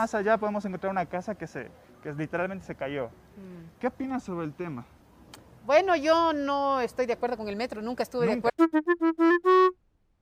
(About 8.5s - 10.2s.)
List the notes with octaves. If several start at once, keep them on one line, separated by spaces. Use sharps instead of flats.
E4
D#4
F4
E4
E4
F4
F#4